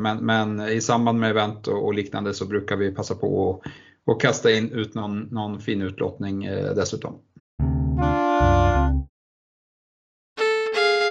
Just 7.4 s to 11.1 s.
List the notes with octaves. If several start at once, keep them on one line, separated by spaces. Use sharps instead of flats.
D2 C3
D4 F4
C2 F#2
C#2 C4
A4
G#4 F5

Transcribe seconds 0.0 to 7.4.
Men, men i samband med event och, och liknande så brukar vi passa på att och kasta in ut någon, någon fin utlottning eh, dessutom.